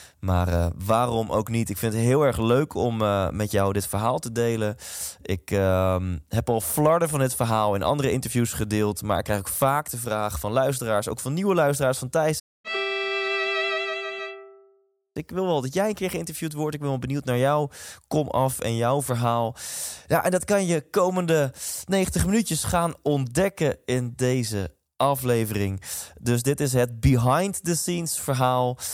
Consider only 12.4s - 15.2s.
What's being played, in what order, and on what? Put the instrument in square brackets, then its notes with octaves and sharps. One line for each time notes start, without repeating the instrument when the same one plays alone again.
[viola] G4 E5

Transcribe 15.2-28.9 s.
Ik wil wel dat jij een keer geïnterviewd wordt. Ik ben wel benieuwd naar jou. Kom af en jouw verhaal. Ja, en dat kan je komende 90 minuutjes gaan ontdekken in deze aflevering. Dus dit is het behind the scenes verhaal